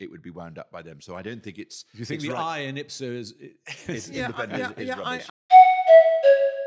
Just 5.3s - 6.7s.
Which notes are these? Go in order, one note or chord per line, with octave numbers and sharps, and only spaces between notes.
F#5
E5
C#5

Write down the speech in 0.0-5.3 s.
it would be wound up by them. So I don't think it's. Do you think it's the right. I in ipso is? It's Yeah, independent I, is, yeah, is yeah, rubbish.